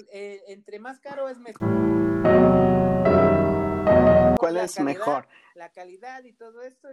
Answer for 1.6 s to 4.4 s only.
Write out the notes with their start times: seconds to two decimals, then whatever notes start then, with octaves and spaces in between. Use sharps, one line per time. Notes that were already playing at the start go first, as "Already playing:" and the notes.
Already playing: A2 E3 G3
2.24 E2 C3 F#3 D#5
3.05 F#2 D#3 G3 E5
3.87 E2 B2 F#3 D#5
4.07 D#5